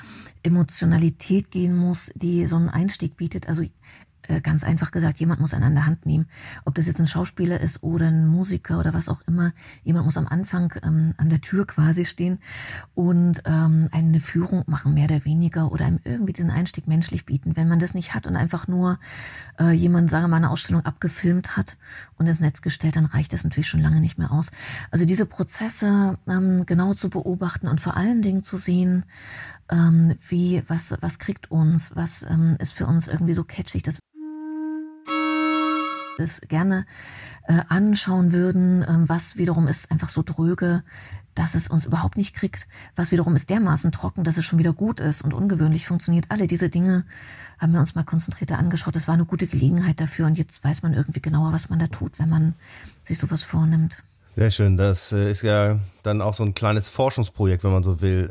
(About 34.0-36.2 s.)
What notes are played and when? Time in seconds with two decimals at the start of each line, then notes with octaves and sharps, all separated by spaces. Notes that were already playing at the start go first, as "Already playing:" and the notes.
34.15 D#4
35.08 D#4 C#5 C#6 E6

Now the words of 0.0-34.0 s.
Emotionalität gehen muss, die so einen Einstieg bietet. Also ganz einfach gesagt, jemand muss einen an der Hand nehmen. Ob das jetzt ein Schauspieler ist oder ein Musiker oder was auch immer. Jemand muss am Anfang ähm, an der Tür quasi stehen und ähm, eine Führung machen, mehr oder weniger, oder einem irgendwie diesen Einstieg menschlich bieten. Wenn man das nicht hat und einfach nur äh, jemand, sagen wir mal, eine Ausstellung abgefilmt hat und ins Netz gestellt, dann reicht das natürlich schon lange nicht mehr aus. Also diese Prozesse ähm, genau zu beobachten und vor allen Dingen zu sehen, ähm, wie, was, was kriegt uns, was ähm, ist für uns irgendwie so catchig, dass